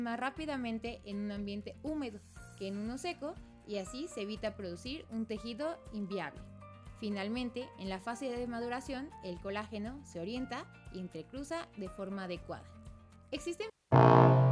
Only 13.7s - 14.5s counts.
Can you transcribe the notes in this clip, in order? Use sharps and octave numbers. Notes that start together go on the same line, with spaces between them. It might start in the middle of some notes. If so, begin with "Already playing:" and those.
A#1 C3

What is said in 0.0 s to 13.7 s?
más rápidamente en un ambiente húmedo que en uno seco y así se evita producir un tejido inviable. Finalmente, en la fase de maduración, el colágeno se orienta y entrecruza de forma adecuada. Existen